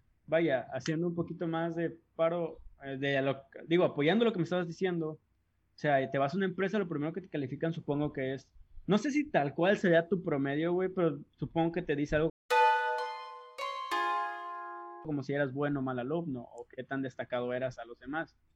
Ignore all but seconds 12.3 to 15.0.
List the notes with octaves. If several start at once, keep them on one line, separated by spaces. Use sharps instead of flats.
B4 D#5 A5
C6
C#5 C6
F4 G#4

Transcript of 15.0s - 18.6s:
como si eras bueno o mal alumno, o qué tan destacado eras a los demás.